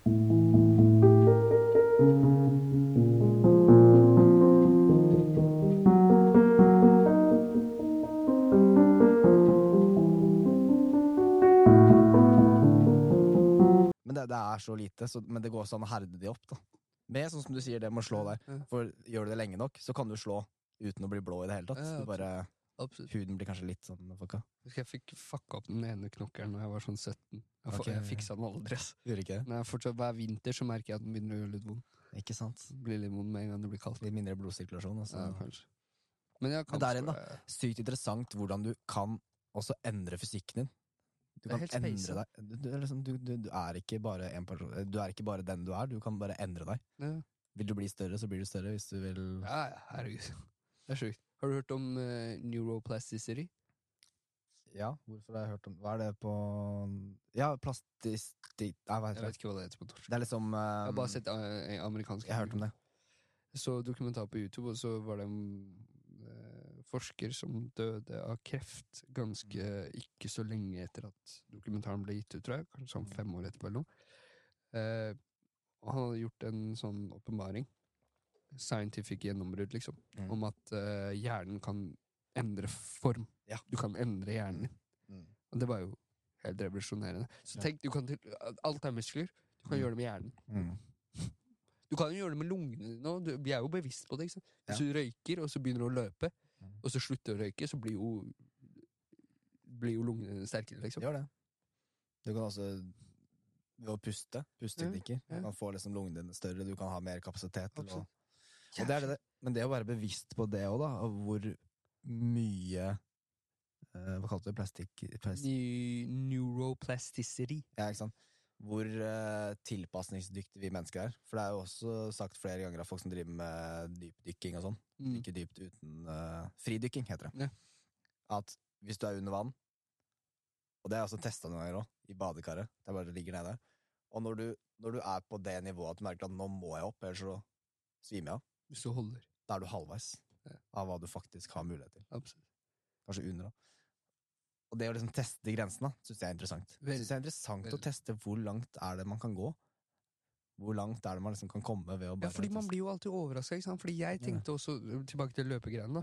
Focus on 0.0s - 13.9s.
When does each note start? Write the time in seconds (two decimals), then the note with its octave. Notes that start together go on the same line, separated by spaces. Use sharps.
0.06 A2
0.30 E3
0.54 A2
0.78 A2
1.02 G4
1.27 A#4
1.51 A#4
1.75 A#4
1.99 C#3
2.23 C#3
2.47 C#3
2.72 C#3
2.96 A#2
3.20 G#3
3.44 F3
3.68 A#2
3.93 C4
4.17 F3
4.41 C4
4.65 F3
4.89 D#3
5.13 D#3
5.37 D#3
5.62 G3
5.86 F#3
6.10 A#3
6.35 A#3
6.59 F#3
6.82 A#3
7.06 D#4
7.31 A#3
7.55 A#3
7.79 D#4
8.03 D#4
8.27 C4
8.52 G3
8.76 D4
9.00 A#3
9.24 F3
9.48 F3
9.72 G3
9.97 E3
10.21 G3
10.45 C4
10.69 D4
10.93 D4
11.17 F#4
11.42 F#4
11.66 A2
11.90 A2
12.14 B3
12.38 A2
12.62 D3
12.87 A#3
13.11 F3
13.35 F3
13.59 F#3